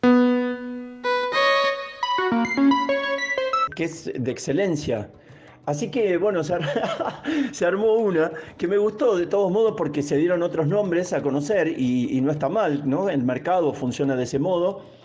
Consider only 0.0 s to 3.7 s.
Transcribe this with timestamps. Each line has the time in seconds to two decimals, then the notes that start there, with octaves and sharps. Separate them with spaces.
0.03 B3
1.04 B4
1.32 C#5 D#5
2.03 B5
2.18 F#4
2.32 A#3
2.45 C7
2.57 C#4
2.71 B5
2.89 C#5
3.03 C#5
3.18 B6
3.38 C5
3.53 E6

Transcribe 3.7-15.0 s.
es, de excelencia. Así que bueno, se, armó una que me gustó de todos modos porque se dieron otros nombres a conocer y, no está mal, ¿no? El mercado funciona de ese modo.